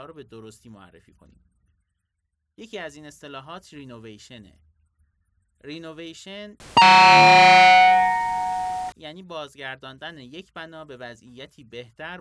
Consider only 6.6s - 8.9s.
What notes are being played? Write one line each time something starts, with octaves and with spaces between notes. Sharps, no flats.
F#5 A#5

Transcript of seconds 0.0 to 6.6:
رو به درستی معرفی کنیم. یکی از این اصطلاحات renovation ه. renovation